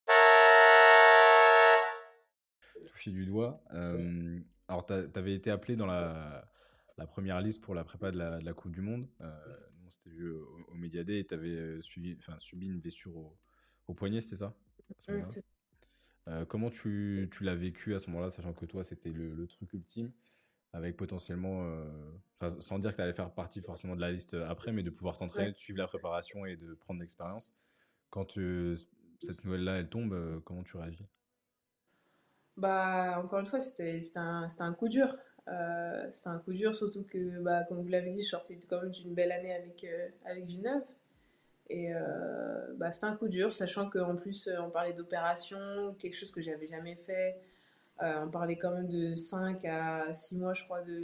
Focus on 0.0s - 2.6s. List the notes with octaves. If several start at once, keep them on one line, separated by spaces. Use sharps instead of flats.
A#4 C#5 E5 F#5 A5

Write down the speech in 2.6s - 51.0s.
toucher du doigt. alors, tu avais été appelé dans la, la, première liste pour la prépa de la, de la Coupe du Monde. on s'était vu au, au Day et tu avais subi, subi une blessure au, au poignet, c'était ça, comment tu, tu l'as vécu à ce moment-là, sachant que toi, c'était le, le, truc ultime avec potentiellement, euh, sans dire que tu allais faire partie forcément de la liste après, mais de pouvoir t'entraîner, de suivre la préparation et de prendre l'expérience. Quand cette nouvelle-là, elle tombe, euh, comment tu réagis? Bah, Encore une fois, c'était un, un, coup dur. Euh, c'était un coup dur, surtout que, bah, comme vous l'avez dit, je sortais quand même d'une belle année avec, avec Villeneuve. Et bah, c'était un coup dur, sachant qu'en plus, on parlait d'opération, quelque chose que j'avais jamais fait. Euh, on parlait quand même de 5 à 6 mois, je crois,